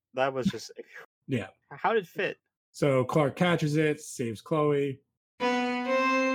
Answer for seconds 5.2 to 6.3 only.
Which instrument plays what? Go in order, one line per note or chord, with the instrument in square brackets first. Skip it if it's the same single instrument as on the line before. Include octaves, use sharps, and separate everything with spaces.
[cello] B3 [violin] B4
[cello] C4 [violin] C5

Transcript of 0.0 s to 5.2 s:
that was just Yeah. How did it fit? So Clark catches it, saves Chloe,